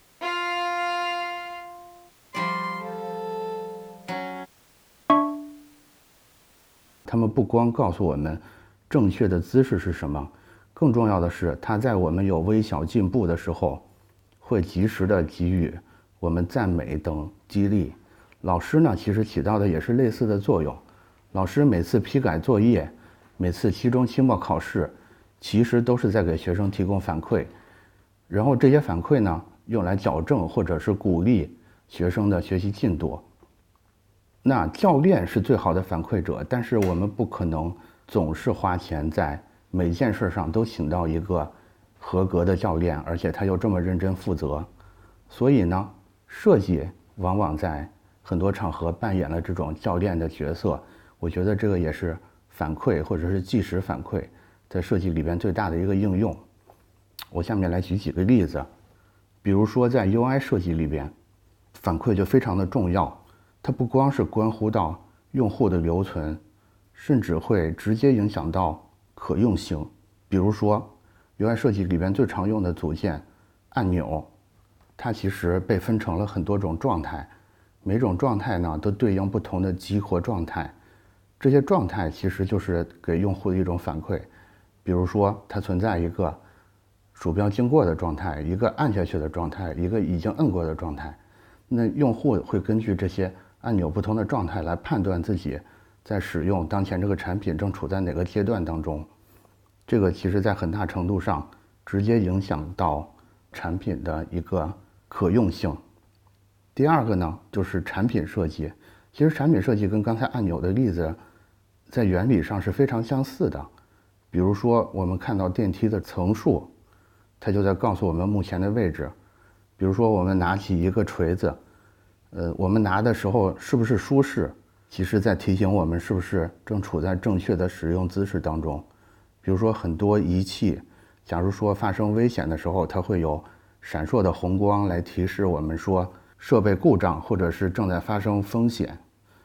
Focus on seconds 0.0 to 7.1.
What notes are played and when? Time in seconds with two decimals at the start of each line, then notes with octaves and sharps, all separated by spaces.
0.21 F4 F5
2.34 F3 G3 D5 C6
2.82 A4
4.08 F#3 C#4
5.10 D4 E5 C#6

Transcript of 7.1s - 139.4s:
他们不光告诉我们正确的姿势是什么，更重要的是，他在我们有微小进步的时候，会及时的给予我们赞美等激励。老师呢，其实起到的也是类似的作用。老师每次批改作业，每次期中、期末考试，其实都是在给学生提供反馈，然后这些反馈呢，用来矫正或者是鼓励学生的学习进度。那教练是最好的反馈者，但是我们不可能总是花钱在每件事上都请到一个合格的教练，而且他又这么认真负责。所以呢，设计往往在很多场合扮演了这种教练的角色。我觉得这个也是反馈或者是即时反馈在设计里边最大的一个应用。我下面来举几个例子，比如说在 UI 设计里边，反馈就非常的重要。它不光是关乎到用户的留存，甚至会直接影响到可用性。比如说 UI 设计里边最常用的组件 按钮，它其实被分成了很多种状态，每种状态呢都对应不同的激活状态。这些状态其实就是给用户的一种反馈，比如说它存在一个鼠标经过的状态，一个按下去的状态，一个已经摁过的状态。那用户会根据这些按钮不同的状态来判断自己在使用当前这个产品正处在哪个阶段当中。这个其实在很大程度上直接影响到产品的一个可用性。第二个呢，就是产品设计。其实产品设计跟刚才按钮的例子。在原理上是非常相似的，比如说我们看到电梯的层数，它就在告诉我们目前的位置。比如说我们拿起一个锤子，呃，我们拿的时候是不是舒适，其实在提醒我们是不是正处在正确的使用姿势当中。比如说很多仪器，假如说发生危险的时候，它会有闪烁的红光来提示我们说设备故障或者是正在发生风险。